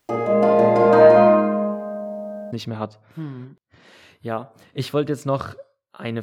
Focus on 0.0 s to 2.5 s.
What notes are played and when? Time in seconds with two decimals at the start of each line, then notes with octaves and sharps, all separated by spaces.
0.09 A#2 G#4
0.26 G#3
0.42 F3 F4
0.59 A#2
0.76 G#3 F4
0.93 A#2 D#4
1.10 G#3 F4